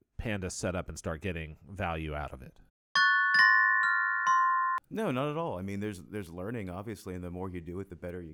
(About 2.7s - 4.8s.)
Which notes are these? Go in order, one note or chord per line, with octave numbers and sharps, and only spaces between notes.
C#6 F#6 A6
A6
C6 A#6
F6
C6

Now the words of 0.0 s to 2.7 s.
Pandas set up and start getting value out of it.